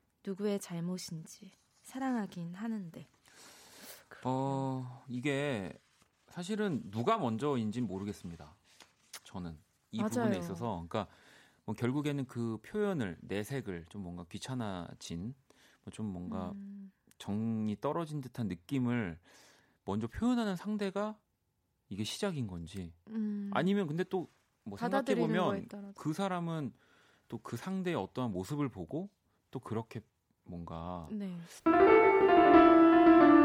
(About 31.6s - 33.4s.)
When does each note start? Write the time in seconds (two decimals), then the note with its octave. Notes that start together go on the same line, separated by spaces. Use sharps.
31.66 E4
31.73 F4
31.80 G4
31.87 A4
32.04 G4
32.21 G4
32.29 F4
32.37 E4
32.45 D4
32.54 E4
32.92 F4
33.06 E4
33.20 D4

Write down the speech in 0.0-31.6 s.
누구의 잘못인지 사랑하긴 하는데. 어, 이게 사실은 누가 먼저인지는 모르겠습니다. 저는 이 맞아요. 부분에 있어서 그러니까 뭐 결국에는 그 표현을 내색을 좀 뭔가 귀찮아진 뭐 좀 뭔가 음. 정이 떨어진 듯한 느낌을 먼저 표현하는 상대가 이게 시작인 건지 음. 아니면 근데 또 뭐 생각해 보면 그 사람은 또 그 상대의 어떠한 모습을 보고 또 그렇게 뭔가 네.